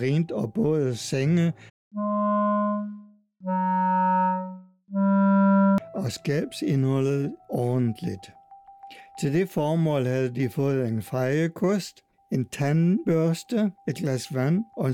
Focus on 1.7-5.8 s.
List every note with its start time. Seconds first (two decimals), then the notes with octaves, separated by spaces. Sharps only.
1.95 G#3
3.43 F#3
4.91 G3